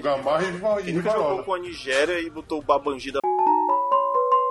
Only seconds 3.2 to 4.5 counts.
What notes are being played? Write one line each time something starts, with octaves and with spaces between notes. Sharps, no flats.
F#4 G#5
A5
D#4 A#5
C#5 B5
C#5 C6
B4 C6
C6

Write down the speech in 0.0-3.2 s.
Gamarra e Va- e Ele nunca jogou Varola. com a Nigéria e botou o Babangida